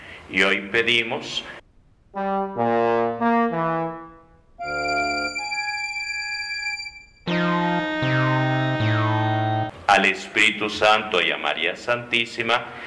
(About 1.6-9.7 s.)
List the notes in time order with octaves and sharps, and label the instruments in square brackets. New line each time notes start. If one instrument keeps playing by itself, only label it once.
[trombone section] G3
A#2
A#3
E3
[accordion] D2 F5 [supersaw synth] D7
[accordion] G#5
[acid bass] F3 [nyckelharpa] D#4
[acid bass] C3
A2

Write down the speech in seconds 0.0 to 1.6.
Y hoy pedimos